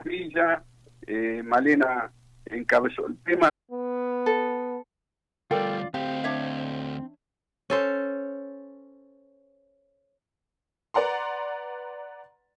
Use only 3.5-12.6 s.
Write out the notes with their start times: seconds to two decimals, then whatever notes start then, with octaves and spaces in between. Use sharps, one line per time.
3.71 B3
4.26 A4
5.51 D2 G3 F4 A4 A#4 D5 G5
5.94 D2 C4 G4 F5
6.24 D4 C#5 E5
7.70 C#4 A4 C5
10.94 B4 D5 F#5 A#5 C6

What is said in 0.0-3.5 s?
villas, eh, Malena encabezó el tema,